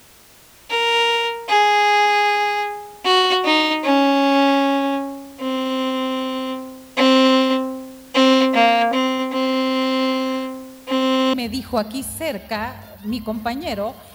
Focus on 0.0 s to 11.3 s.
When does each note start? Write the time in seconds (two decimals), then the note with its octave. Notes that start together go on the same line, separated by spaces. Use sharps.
0.70 A#4
1.49 G#4
3.05 F#4
3.44 D#4
3.84 C#4
5.40 C4
6.97 C4
8.14 C4
8.54 A#3
8.93 C4
9.32 C4
10.88 C4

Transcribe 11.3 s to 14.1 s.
me dijo aquí cerca, mi compañero,